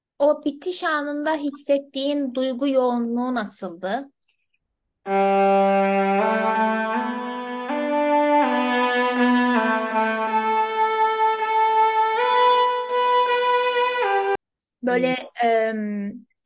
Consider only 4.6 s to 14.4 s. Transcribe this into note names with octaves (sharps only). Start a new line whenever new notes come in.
G3
A3
A3
B3
D4
B3
B3
A3
A3
A4
A4
B4
B4
B4
G4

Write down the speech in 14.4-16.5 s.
Böyle em,